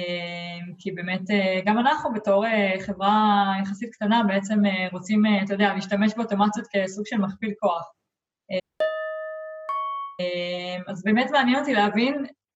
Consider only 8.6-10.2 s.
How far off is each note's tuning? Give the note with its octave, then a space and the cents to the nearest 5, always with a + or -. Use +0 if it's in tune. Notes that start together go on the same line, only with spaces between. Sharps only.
D#5 +15
C#6 +5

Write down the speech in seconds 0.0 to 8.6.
כי באמת אה, גם אנחנו בתור חברה יחסית קטנה בעצם רוצים, אתה יודע, להשתמש באוטומציות כסוג של מכפיל כוח.